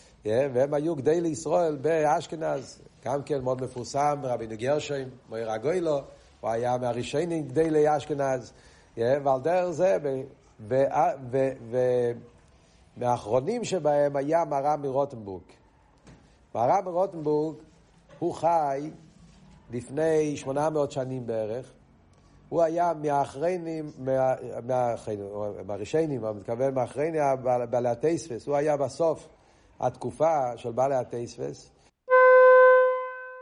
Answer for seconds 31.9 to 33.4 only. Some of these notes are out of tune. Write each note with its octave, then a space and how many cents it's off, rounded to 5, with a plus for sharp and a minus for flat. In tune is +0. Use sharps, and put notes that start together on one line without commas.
C5 -40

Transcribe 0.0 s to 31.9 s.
והם היו גדי לישראל באשכנז, גם כן מאוד מפורסם, רבינו גרשוין, מויר הגוילו, הוא היה מהראשונים גדי לאשכנז, ועל דרך זה, ומהאחרונים שבהם היה מרם מרוטנבורג. מרם מרוטנבורג, הוא חי לפני 800 שנים בערך, הוא היה מהאחריינים, מהראשיינים, אני מתכוון מהאחריינים, בעלי הטייספס, הוא היה בסוף התקופה של בעלי הטייספס,